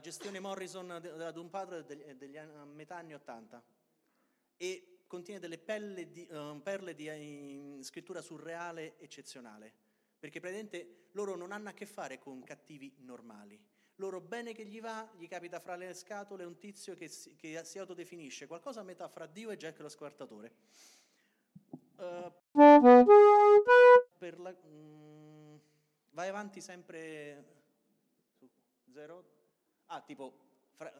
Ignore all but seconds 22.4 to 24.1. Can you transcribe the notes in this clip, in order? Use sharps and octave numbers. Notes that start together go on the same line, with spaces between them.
D4
B3
G#4
B4